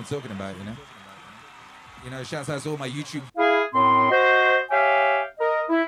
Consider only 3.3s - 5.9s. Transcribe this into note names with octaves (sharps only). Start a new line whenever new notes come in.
E4 G#4 F5
F#2 A2 C4 C6
F#4 C5 D#5
G4 C#5 E5 F5 G5 G#5
A#4 D#5
E4